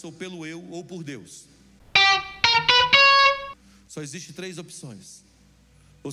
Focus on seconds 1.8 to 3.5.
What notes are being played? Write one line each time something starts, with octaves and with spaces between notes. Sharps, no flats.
G4
A#4
B4
C#5